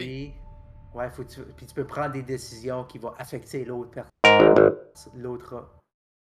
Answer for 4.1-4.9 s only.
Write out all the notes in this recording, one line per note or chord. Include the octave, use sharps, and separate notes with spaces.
G#2 A#4
G#1
G#1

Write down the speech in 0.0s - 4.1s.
lui. Ouais, faut tu... puis tu peux prendre des décisions qui vont affecter l'autre